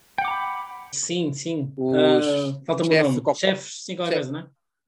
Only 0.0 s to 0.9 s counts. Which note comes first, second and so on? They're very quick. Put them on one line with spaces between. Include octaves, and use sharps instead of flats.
G5 F#5 D6 A#5 B5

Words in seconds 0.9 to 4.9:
sim, sim. Os uh, Falta-me chef, sim, qualquer coisa, não é?